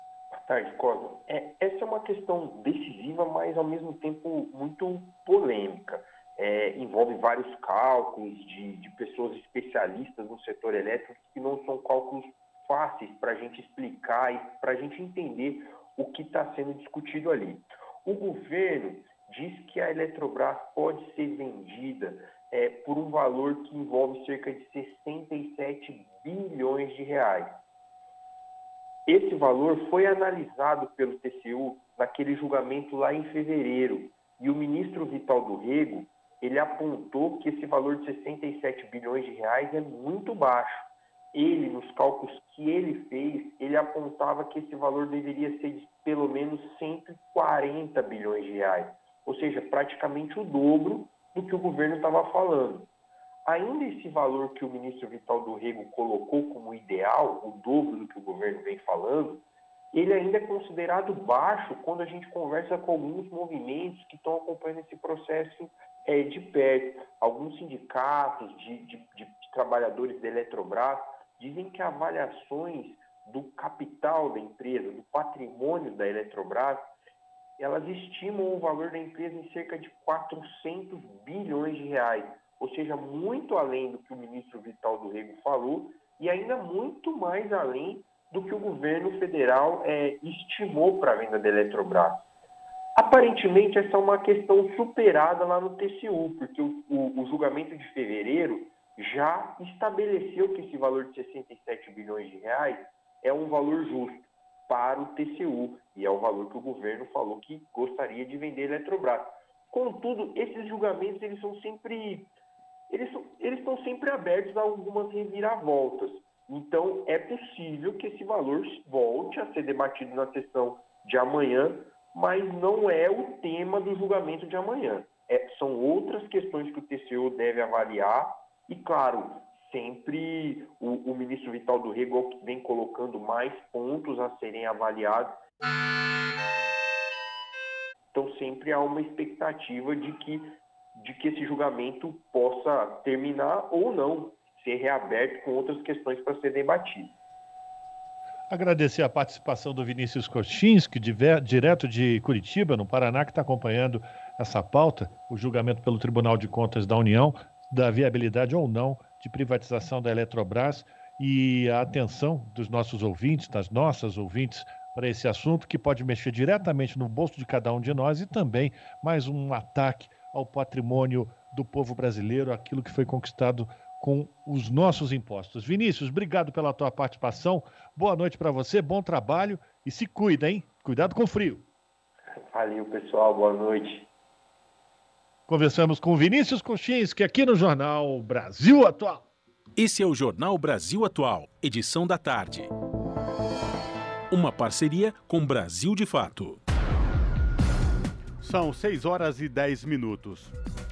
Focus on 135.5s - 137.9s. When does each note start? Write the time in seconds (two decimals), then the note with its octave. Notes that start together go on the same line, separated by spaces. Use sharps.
135.62 D3 B3 A4 F6 F#6
136.36 C5 D#5 A5
137.11 B5
137.52 C5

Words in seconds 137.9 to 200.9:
então sempre há uma expectativa de que, de que esse julgamento possa terminar ou não, ser reaberto com outras questões para ser debatido. Agradecer a participação do Vinícius Kochinski, direto de Curitiba, no Paraná, que está acompanhando essa pauta, o julgamento pelo Tribunal de Contas da União, da viabilidade ou não de privatização da Eletrobras e a atenção dos nossos ouvintes, das nossas ouvintes, para esse assunto que pode mexer diretamente no bolso de cada um de nós e também mais um ataque ao patrimônio do povo brasileiro, aquilo que foi conquistado com os nossos impostos. Vinícius, obrigado pela tua participação. Boa noite para você, bom trabalho e se cuida, hein? Cuidado com o frio. Valeu, pessoal. Boa noite. Conversamos com Vinícius Kochinski aqui no Jornal Brasil Atual. Esse é o Jornal Brasil Atual, edição da tarde. Uma parceria com Brasil de Fato. São 6 horas e 10 minutos.